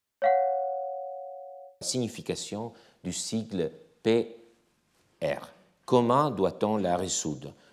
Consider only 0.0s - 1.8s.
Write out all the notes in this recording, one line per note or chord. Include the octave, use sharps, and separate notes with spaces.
C#5 F5 F#5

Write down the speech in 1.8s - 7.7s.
signification du sigle PR. Comment doit-on la résoudre?